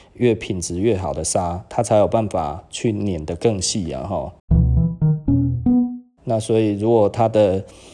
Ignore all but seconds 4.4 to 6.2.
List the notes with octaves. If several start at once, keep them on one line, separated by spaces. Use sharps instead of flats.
C#2 B2 E3
E3
D#3
E2 B2 C#4
B3